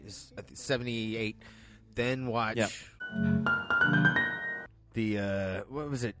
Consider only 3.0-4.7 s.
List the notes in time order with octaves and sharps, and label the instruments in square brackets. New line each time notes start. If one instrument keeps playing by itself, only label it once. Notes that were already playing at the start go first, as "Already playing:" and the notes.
Already playing: [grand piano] F#6
[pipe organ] F#2 C#3 F#3 A3
[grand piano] F6
F6
[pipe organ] C3 D#3 F#3 A#3 D4 [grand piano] F#6
[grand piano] G6
G6
A#6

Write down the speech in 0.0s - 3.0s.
It's, I think, Seventy eight. Then watch Yep.